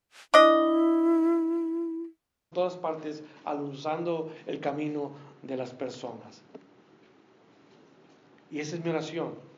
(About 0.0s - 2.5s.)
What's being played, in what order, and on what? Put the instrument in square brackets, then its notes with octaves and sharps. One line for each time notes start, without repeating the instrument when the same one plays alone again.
[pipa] D4 D#5 [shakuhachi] E4